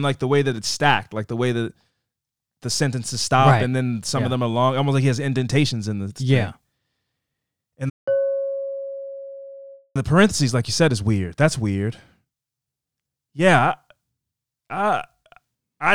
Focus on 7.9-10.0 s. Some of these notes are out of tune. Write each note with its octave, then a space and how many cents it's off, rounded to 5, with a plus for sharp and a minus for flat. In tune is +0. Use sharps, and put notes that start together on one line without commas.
C#5 -20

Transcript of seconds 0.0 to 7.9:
like the way that it's stacked, like the way that the sentences stop Right. and then some Yeah. of them are long, almost like he has indentations in the thing. Yeah, And